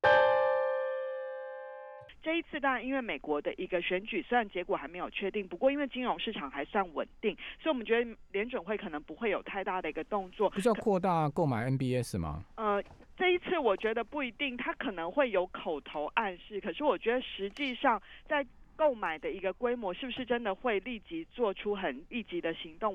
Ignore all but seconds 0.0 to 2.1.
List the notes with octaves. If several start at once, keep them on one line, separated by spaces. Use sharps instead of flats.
C5 D5 G#5 A5 G6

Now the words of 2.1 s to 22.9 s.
这一次当然，因为美国的一个选举，虽然结果还没有确定，不过因为金融市场还算稳定，所以我们觉得联准会可能不会有太大的一个动作。不是要扩大购买 NBS 吗？呃，这一次我觉得不一定，他可能会有口头暗示，可是我觉得实际上在购买的一个规模，是不是真的会立即做出很立即的行动？